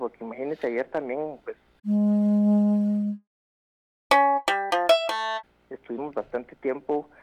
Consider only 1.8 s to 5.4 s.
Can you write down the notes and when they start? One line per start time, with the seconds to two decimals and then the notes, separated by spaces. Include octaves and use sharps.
1.85 G#3
4.11 C#4
4.48 G3
4.72 F3
4.89 E5
5.09 A3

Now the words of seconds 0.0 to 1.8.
Porque imagínense, ayer también, pues,